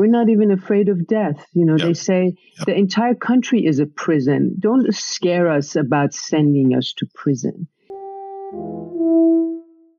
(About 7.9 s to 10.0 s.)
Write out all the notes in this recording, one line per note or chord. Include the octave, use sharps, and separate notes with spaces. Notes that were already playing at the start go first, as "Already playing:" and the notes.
Already playing: G4
E2 E3 G#3 F4
E4